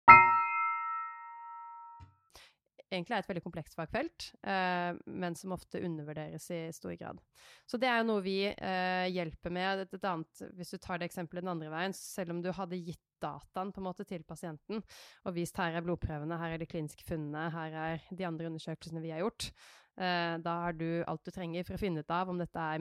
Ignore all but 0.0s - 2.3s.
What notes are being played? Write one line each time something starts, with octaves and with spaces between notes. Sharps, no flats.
A#5 E6 C7 D#7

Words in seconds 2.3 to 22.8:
egentlig er et veldig komplekst fagfelt, eh, men som ofte undervurderes i stor grad. Så det er jo noe vi eh, hjelper med. Et, et annet, hvis du tar det eksempelet den andre veien, selv om du hadde gitt dataen på en måte til pasienten og vist her er blodprøvene, her er de kliniske funnene, her er de andre undersøkelsene vi har gjort. Eh, da har du alt du trenger for å finne ut av om dette er